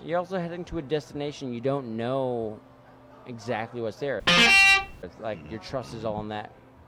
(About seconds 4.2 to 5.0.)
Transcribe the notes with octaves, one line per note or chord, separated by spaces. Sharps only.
F3
A#3
G4